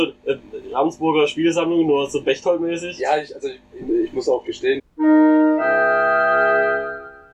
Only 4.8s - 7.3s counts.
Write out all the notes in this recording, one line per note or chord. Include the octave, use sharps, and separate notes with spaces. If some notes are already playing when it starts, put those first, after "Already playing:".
D#4 A#4
C#2 G#4 E5 G5 D#6 F6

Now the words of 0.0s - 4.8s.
so äh, Ravensburger Spielesammlung, nur so Bechtold-mäßig? Ja, ich, also ich, ich muss auch gestehen,